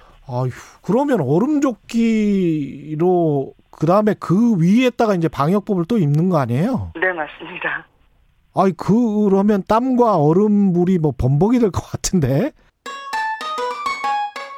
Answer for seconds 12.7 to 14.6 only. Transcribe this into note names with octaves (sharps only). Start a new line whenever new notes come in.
C#5
A5
D#5
B4
D6
C#6
G#5
C#5